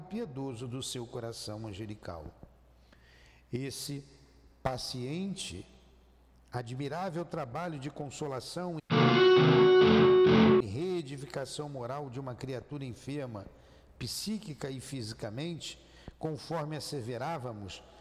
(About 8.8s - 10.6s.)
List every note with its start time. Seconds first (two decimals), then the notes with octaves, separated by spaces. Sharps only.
8.91 C3 D#3 A#3 A4
9.00 F#4
9.07 F4
9.14 F#4
9.36 C3 D#3 A#3
9.81 F2 C#3 F#3 A3
10.26 F2 C#3 F#3 A3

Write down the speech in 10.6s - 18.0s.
e reedificação moral de uma criatura enferma, psíquica e fisicamente, conforme asseverávamos,